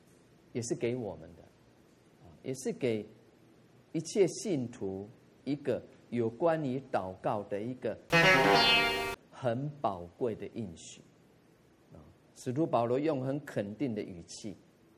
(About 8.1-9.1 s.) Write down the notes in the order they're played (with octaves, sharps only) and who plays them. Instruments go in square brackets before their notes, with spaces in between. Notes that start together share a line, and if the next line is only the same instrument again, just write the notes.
[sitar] E3
F#3
C3
G2
A#3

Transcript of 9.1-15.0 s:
很宝贵的应许，啊，使徒保罗用很肯定的语气，